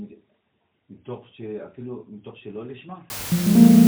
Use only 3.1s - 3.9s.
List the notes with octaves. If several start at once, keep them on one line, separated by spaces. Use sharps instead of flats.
F3
G#3
A#3
A3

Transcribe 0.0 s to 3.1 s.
מתוך שאפילו מתוך שלא לשמה?